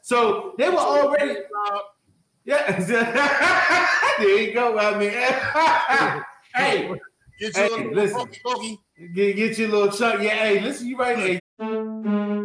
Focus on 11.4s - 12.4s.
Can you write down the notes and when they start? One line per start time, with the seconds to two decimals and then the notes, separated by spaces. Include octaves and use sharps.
11.59 A3
12.04 G#3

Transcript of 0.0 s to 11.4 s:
So they were already. Yeah, there you go. I mean, hey, Get hey, your little listen, get, get your little chunk. Yeah, hey, listen, you right there.